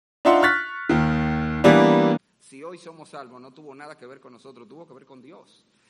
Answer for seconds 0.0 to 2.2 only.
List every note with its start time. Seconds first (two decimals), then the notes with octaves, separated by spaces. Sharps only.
0.25 D4 D#4 F4 E5 F#5 C6
0.42 C#6 F6 F#6 A6 B6
0.89 D#2 D#3
1.64 E3 G3 A#3 B3 D4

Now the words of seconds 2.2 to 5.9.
Si hoy somos salvos, no tuvo nada que ver con nosotros, tuvo que ver con Dios.